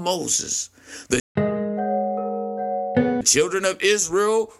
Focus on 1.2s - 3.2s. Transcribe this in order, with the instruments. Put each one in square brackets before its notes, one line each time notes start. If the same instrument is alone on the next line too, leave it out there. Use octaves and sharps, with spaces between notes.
[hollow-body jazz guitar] G#3 [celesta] A#4
[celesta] C#5 F#5
A#4
C#5 F#5
[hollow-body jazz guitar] B3 [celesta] G#4